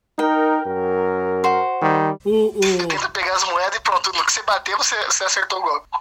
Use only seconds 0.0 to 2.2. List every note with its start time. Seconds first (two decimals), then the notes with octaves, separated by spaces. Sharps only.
0.19 D#4 A#4 G5
0.65 F#2 A#4
1.44 F#4 C5
1.82 D#3 G3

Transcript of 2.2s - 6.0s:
O, o, Tenta pegar as moedas e pronto. No que você bater, você, você acertou o golpe.